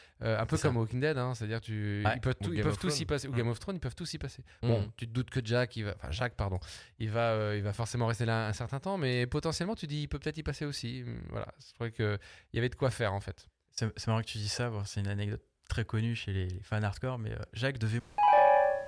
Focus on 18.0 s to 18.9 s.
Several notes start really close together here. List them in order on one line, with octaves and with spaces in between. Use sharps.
G#5 B5 G5 D5 C#5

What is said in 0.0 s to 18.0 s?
euh, un peu comme Walking Dead hein, c'est à dire tu Ouais. ils peuvent, tout- ils tous y passer ou Mm. Game of Thrones ils peuvent tous y passer Mm. bon tu te doutes que Jack il va enfin Jack pardon il va euh, il va forcément rester là un certain temps mais potentiellement tu dis il peut peut-être y passer aussi Mm, voilà je trouvais que il y avait de quoi faire en fait C'est c'est marrant que tu dis ça, bon, c'est une anecdote très connue chez les, les fans hardcore, mais euh, Jacques devait